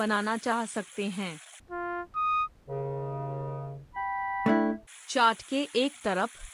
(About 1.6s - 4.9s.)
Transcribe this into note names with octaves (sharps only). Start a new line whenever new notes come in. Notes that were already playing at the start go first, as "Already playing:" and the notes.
F4
D#6
D#2 C#3
G5 B5
A3 D4 E4